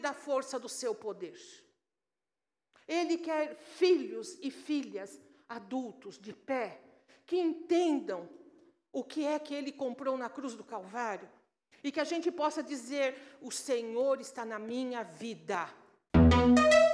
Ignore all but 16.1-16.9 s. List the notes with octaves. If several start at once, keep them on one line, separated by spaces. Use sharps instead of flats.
E2
B3
D#5
E5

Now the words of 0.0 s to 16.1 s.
da força do seu poder. Ele quer filhos e filhas adultos de pé, que entendam o que é que ele comprou na cruz do Calvário e que a gente possa dizer: o Senhor está na minha vida.